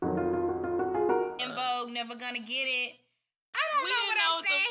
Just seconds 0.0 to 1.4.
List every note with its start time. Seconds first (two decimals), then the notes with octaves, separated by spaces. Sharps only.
0.02 F2 D#3 F#3 F#4
0.17 F4
0.33 F4
0.49 F#4
0.64 F4
0.79 F#4
0.94 F4 G#4
1.09 F#4 A#4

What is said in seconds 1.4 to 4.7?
in Vogue, never gonna get it. I don't We know what know I'm what saying.